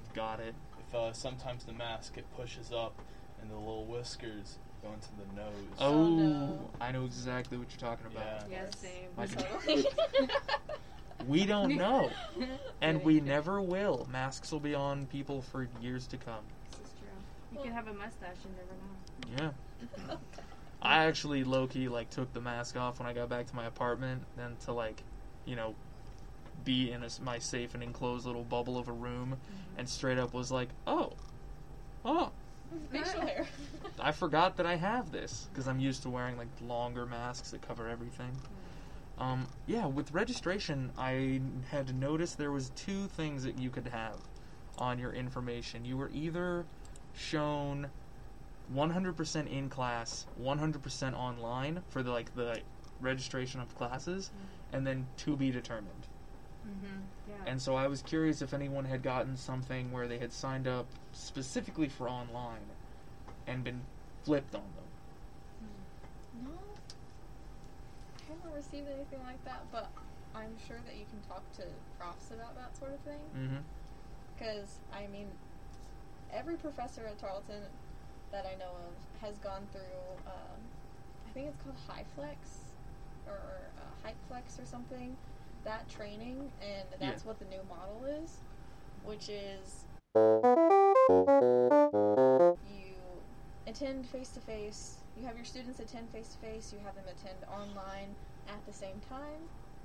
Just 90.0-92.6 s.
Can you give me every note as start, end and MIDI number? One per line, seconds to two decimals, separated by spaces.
90.15 90.36 45
90.43 90.53 59
90.56 90.65 64
90.70 90.93 67
90.95 91.07 72
91.09 91.20 42
91.27 91.39 61
91.41 91.70 47
91.70 91.85 62
91.93 92.16 44
92.16 92.39 48
92.39 92.49 53